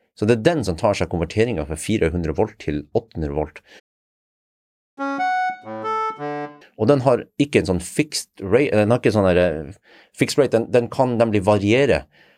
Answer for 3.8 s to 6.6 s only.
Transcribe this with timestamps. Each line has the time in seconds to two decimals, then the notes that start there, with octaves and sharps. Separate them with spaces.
4.99 C#4
5.19 F#5
5.64 A2
5.83 A4
6.18 D3